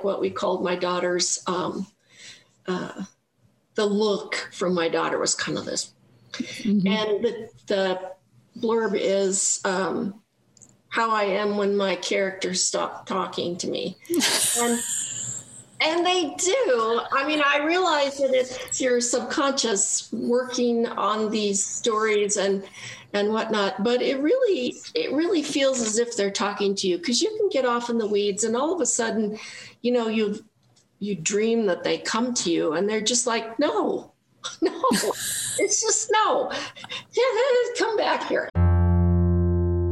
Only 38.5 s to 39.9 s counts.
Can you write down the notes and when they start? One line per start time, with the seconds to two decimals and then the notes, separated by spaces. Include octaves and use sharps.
38.55 F2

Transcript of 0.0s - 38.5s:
what we called my daughter's um, uh, the look from my daughter was kind of this. Mm-hmm. And the, the blurb is um, how I am when my characters stop talking to me. and, and they do. I mean, I realize that it's your subconscious working on these stories and and whatnot, but it really it really feels as if they're talking to you because you can get off in the weeds and all of a sudden, you know, you've you dream that they come to you and they're just like, no, no, it's just no. Come back here.